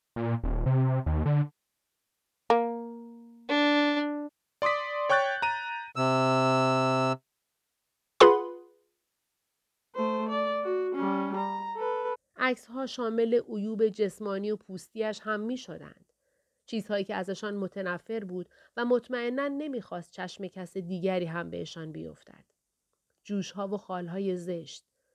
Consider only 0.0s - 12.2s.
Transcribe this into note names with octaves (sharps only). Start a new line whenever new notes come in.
A#2
D#1
C3
D#2
D3
A#3
D4
D5 C6 D6 D#6 B6
C#5 G5 C#6 F#6 G6 A6
A#5 D#7
C3 E6
F4 G#4 B4 F#5 B5 C6
A3 C5
D5
F#4
G3 C#4
A#5
A4 B4